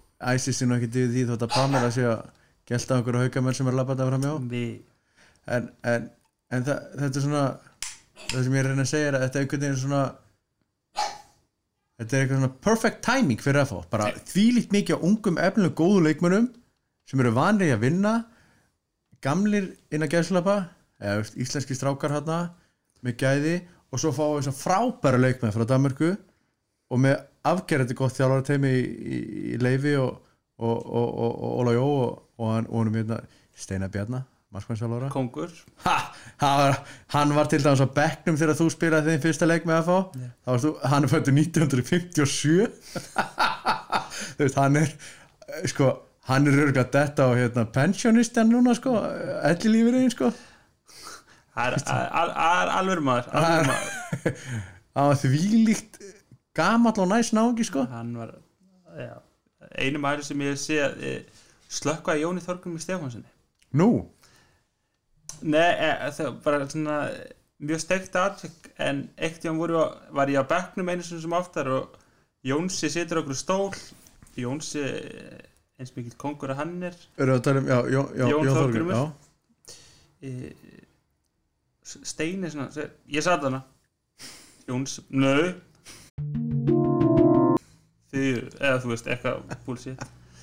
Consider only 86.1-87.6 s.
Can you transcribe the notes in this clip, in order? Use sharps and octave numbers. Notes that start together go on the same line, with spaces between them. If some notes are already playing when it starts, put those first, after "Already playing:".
D3
A#3
C#3
A#3 D#4 F4
C#4
B2 D4 E4
C4 D#4 F4
C4